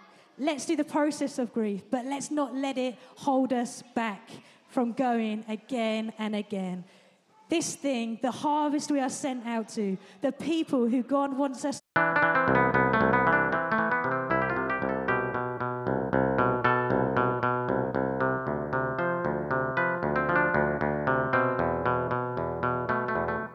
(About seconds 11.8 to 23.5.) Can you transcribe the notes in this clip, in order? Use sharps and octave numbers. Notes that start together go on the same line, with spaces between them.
E3 D4
D4
E3
C4
C2
B3
C2 B3
A3
C2
B3
E3
D4
E3 C4
A3
E3
B3
C3
C4
C2 E4
G4
F4
C3
G4
C2
A4
B2 G4
B2
B2
C2
C2
B2
B2 A4
C2
B2
B2
C2
C2
C3
D2
C3
F3 C5
D2
C3
F3 B4
D2
C4
F3
D4
D2
D2
C3
B2 C4
E2
B2
B2
E2
B2
B2 A3
A3
E2
A3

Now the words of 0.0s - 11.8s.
Let's do the process of grief, but let's not let it hold us back from going again and again. This thing, the harvest we are sent out to, the people who God wants us